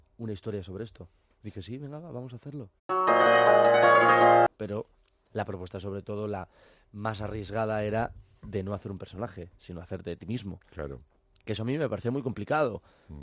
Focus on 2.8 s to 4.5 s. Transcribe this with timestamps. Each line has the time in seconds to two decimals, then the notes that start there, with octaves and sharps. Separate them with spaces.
2.89 F#3
3.07 A#2 C5 D#5
3.20 D#5 F#5
3.26 A#2
3.33 D#5 F#5
3.46 G#3
3.64 A#2
3.74 F#5
3.82 F3 C#5 F5
3.95 C#5 F5
4.01 A#2
4.08 C5 D#5
4.21 A#2